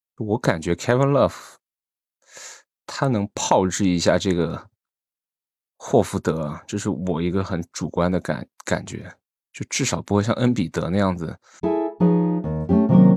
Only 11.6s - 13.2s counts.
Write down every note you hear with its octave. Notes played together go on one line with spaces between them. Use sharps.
E4 G#4 A4 G#5
F3 D#4 G#4 B4 C#5
D#2
A3 C4 C#4 G4
C3 D#3 F#3 A#3 C#4 A#4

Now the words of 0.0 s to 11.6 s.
我感觉 Kevin Love 他能炮制一下这个霍福德，这是我一个很主观的感感觉，就至少不会像恩比德那样子